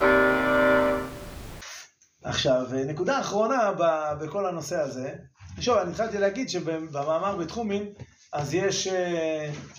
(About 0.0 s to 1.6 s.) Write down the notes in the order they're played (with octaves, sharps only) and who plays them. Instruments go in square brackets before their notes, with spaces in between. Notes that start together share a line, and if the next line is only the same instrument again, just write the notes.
[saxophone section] D#2 C3 D5